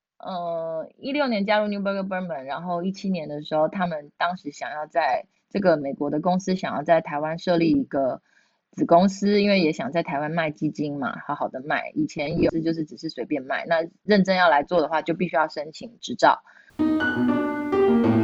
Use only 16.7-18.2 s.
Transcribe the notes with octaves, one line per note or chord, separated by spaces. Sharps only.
D#4
F#6
B2
D4
G4
A#3
A2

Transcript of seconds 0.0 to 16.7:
呃一六年加入 Newburgh Berman，然后一七年的时候，他们当时想要在这个美国的公司想要在台湾设立一个 子公司，因为也想在台湾卖基金嘛，好好的卖。以前有是就是只是随便卖，那认真要来做的话，就必须要申请执照。